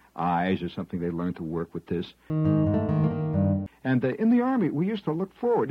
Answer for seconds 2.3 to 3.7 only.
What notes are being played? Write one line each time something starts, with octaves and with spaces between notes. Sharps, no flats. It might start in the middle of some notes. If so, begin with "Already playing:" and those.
Already playing: D#3
G#2 D#4
G#2
A3
D#3
A#3
D#3
G2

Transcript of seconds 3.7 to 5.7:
And uh, in the Army, we used to look forward.